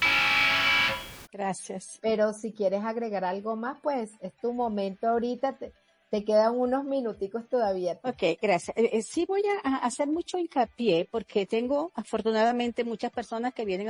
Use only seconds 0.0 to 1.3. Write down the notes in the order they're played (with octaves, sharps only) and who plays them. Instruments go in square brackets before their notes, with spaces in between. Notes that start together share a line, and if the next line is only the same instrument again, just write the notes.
[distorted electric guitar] C#4 E4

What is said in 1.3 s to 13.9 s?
Gracias. Pero si quieres agregar algo más, pues es tu momento ahorita. Te, te quedan unos minuticos todavía. Ok, gracias. Eh, eh, sí voy a, hacer mucho hincapié porque tengo afortunadamente muchas personas que vienen